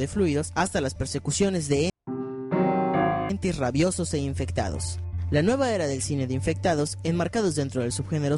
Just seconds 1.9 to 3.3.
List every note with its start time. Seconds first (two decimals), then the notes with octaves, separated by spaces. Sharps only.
2.07 C3
2.51 D#3 F#3 C4
2.94 G#1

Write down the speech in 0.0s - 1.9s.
de fluidos hasta las persecuciones de